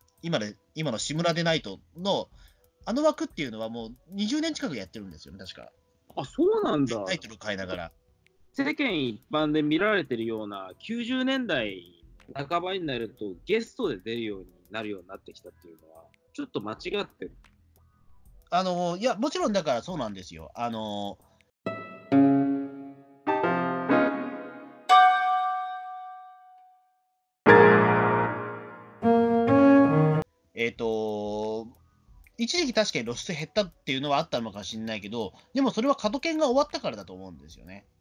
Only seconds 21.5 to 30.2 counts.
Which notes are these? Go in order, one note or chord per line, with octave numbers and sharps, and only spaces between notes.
E5
C#3
D#4 G4 A5
C3 F3
G#3 B3 C#4 D#4 F4 G#4
F#5 D6 G6
A#1 G#2 G#4 A#4 G#6 A6
A#3
C#4
D#3